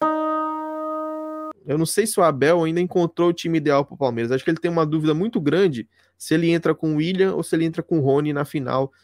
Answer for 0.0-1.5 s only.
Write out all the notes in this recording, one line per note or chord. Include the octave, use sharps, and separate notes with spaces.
D#4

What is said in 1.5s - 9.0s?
Eu não sei se o Abel ainda encontrou o time ideal para o Palmeiras. Acho que ele tem uma dúvida muito grande se ele entra com o William ou se ele entra com o Rony na final